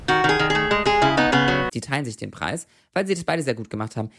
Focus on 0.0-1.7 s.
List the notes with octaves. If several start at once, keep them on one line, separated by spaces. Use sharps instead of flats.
D#3 F#4
D#3 G#4
D#3
G#4
A3
G#3
G#3 G#4
C#3 E4
B3 D#4
C#3 B3
F#3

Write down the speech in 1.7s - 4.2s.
Die teilen sich den Preis, weil sie das beide sehr gut gemacht haben.